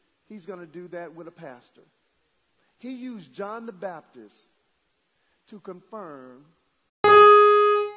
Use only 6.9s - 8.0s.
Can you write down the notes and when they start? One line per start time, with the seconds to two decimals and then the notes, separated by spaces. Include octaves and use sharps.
7.04 G#4